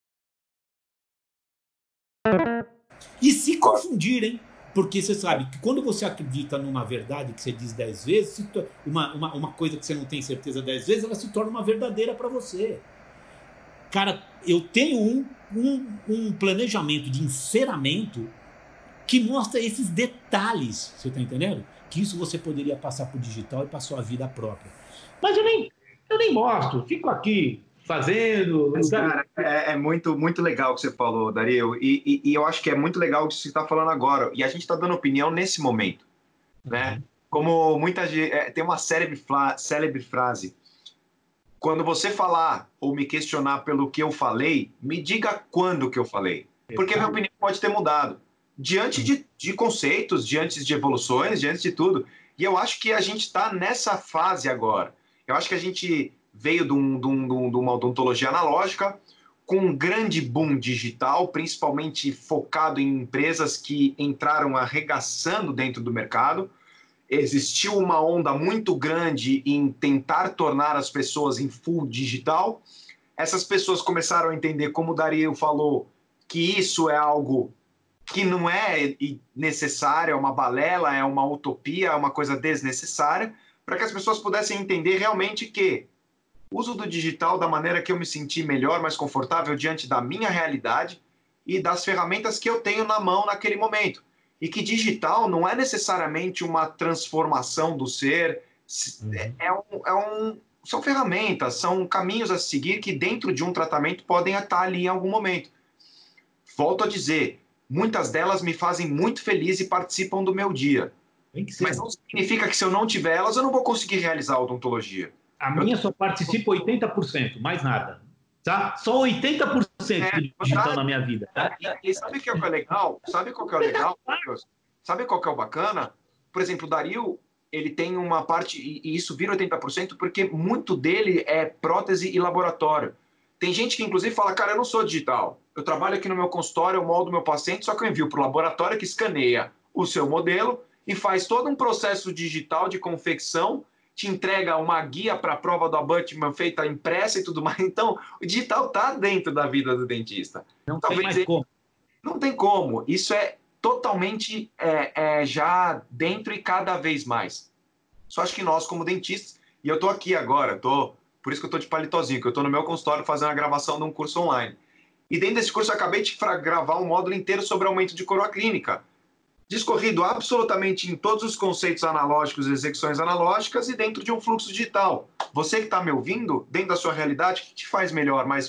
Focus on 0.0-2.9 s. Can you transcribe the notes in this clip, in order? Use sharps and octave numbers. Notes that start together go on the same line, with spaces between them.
A3
F#3
E4
A#3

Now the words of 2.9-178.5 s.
E se confundirem, porque você sabe que quando você acredita numa verdade que você diz dez vezes, uma, uma, uma coisa que você não tem certeza dez vezes, ela se torna uma verdadeira para você. Cara, eu tenho um, um, um planejamento de enceramento que mostra esses detalhes, você está entendendo? Que isso você poderia passar para o digital e para sua vida própria. Mas eu nem, eu nem mostro, fico aqui fazendo. Mas, cara, é, é, muito, muito legal o que você falou, Dario, e, e, e, eu acho que é muito legal o que você está falando agora. E a gente está dando opinião nesse momento, né? Uhum. Como muita gente. É, tem uma célebre, célebre frase quando você falar ou me questionar pelo que eu falei, me diga quando que eu falei. Porque minha opinião pode ter mudado. Diante de, de conceitos, diante de evoluções, diante de tudo. E eu acho que a gente está nessa fase agora. Eu acho que a gente veio de, um, de, um, de uma odontologia analógica, com um grande boom digital, principalmente focado em empresas que entraram arregaçando dentro do mercado existiu uma onda muito grande em tentar tornar as pessoas em full digital. Essas pessoas começaram a entender, como o Dario falou, que isso é algo que não é necessário, é uma balela, é uma utopia, é uma coisa desnecessária, para que as pessoas pudessem entender realmente que o uso do digital da maneira que eu me senti melhor, mais confortável diante da minha realidade e das ferramentas que eu tenho na mão naquele momento e que digital não é necessariamente uma transformação do ser, uhum. é, é, um, é um são ferramentas, são caminhos a seguir que dentro de um tratamento podem estar ali em algum momento. Volto a dizer, muitas delas me fazem muito feliz e participam do meu dia. Mas não significa que se eu não tiver elas, eu não vou conseguir realizar a odontologia. A minha só participa 80%, mais nada. Tá? Só 80% é, digital na minha vida. Tá? E, e, sabe o que é, é legal? Sabe qual que é o legal? Sabe qual que é o bacana? Por exemplo, o Dario, ele tem uma parte, e isso vira 80%, porque muito dele é prótese e laboratório. Tem gente que, inclusive, fala, cara, eu não sou digital. Eu trabalho aqui no meu consultório, eu moldo meu paciente, só que eu envio para o laboratório que escaneia o seu modelo e faz todo um processo digital de confecção, te entrega uma guia para a prova do abutment feita impressa e tudo mais. Então, o digital está dentro da vida do dentista. Não Talvez tem mais ele... como. Não tem como. Isso é totalmente é, é, já dentro e cada vez mais. Só acho que nós, como dentistas, e eu estou aqui agora, tô, por isso que eu estou de palitozinho, que eu estou no meu consultório fazendo a gravação de um curso online. E dentro desse curso eu acabei de gravar um módulo inteiro sobre aumento de coroa clínica discorrido absolutamente em todos os conceitos analógicos e execuções analógicas e dentro de um fluxo digital. Você que está me ouvindo, dentro da sua realidade, o que te faz melhor, mais